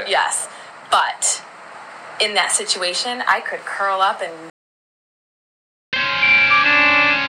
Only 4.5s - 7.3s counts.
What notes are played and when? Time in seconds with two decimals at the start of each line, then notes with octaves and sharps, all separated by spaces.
5.93 C#4 C5
6.22 D7
6.50 D6
6.65 D4 E7